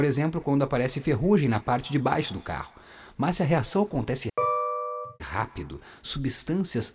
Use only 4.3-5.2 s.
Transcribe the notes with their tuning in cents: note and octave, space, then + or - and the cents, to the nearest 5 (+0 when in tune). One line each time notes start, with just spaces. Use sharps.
B4 +0 D5 +35 D6 -10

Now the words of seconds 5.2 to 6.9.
rápido, substâncias